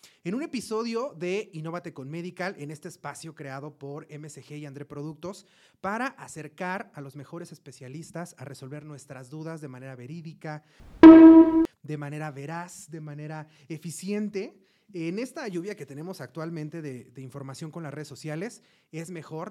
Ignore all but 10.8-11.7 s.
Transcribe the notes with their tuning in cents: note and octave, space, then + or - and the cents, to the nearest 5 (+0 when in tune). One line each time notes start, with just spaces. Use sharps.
E4 -25